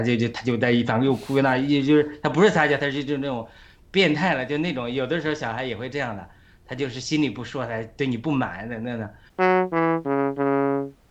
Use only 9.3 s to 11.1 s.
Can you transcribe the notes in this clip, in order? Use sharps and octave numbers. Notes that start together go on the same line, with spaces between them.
F#3
E3
C#3
C#3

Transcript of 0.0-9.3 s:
就就他就在一旁又哭又闹，也就是他不是撒娇，他是就那种变态了，就那种有的时候小孩也会这样的，他就是心里不说，他对你不满的那种。